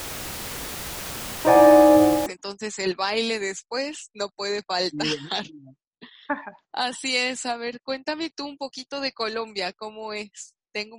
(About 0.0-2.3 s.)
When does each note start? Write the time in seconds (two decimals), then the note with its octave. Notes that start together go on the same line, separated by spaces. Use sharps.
1.45 D#4 E4 C5 D5 F#5 G#5